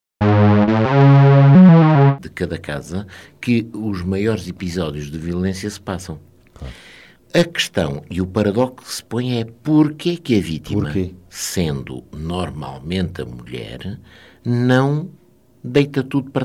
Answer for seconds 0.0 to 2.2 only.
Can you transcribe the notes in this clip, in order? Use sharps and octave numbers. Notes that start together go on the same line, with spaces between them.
G#2
A2
C3
C#3
F#3
E3
D#3
C#3